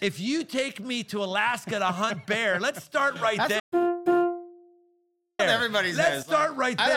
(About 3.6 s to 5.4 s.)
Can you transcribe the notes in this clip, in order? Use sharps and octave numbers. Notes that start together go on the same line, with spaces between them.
F4
F4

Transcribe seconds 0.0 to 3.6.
If you take me to Alaska to hunt bear, let's start right That's there.